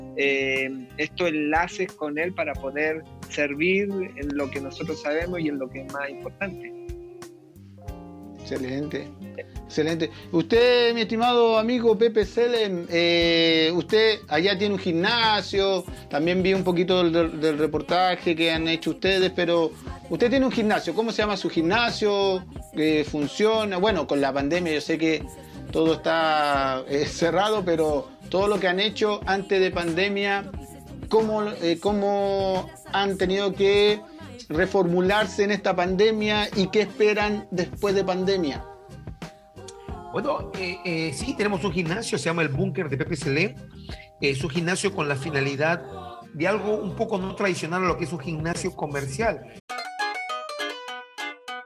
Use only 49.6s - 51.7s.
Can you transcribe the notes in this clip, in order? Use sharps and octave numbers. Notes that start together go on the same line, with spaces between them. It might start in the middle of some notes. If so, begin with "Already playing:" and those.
B3 F#5
F5
F#5
D4 F4 G#4 G#5
F#5
B3 D#5
D5
D4 F4 G#4
B4
B3
D4 F4 G#4
B3